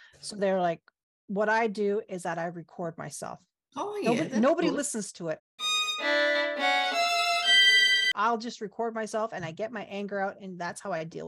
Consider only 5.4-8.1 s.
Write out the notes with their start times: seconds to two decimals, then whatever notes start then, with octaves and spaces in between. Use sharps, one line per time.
5.61 D#6
6.00 D4 E4
6.58 C#4 F#5
6.94 F5 E6
7.45 G6 B6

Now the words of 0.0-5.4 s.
So they're like what i do is that i record myself Oh yeah. Nobody, nobody listens to it.